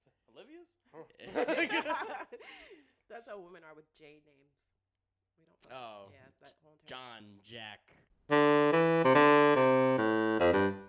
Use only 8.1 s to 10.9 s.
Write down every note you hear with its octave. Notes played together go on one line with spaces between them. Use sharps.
D3
E3
C3
D3
C3
A2
F2
G2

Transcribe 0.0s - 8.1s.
Olivia's. That's how women are with J names. We don't. Oh, yeah, that whole entire John, Jack,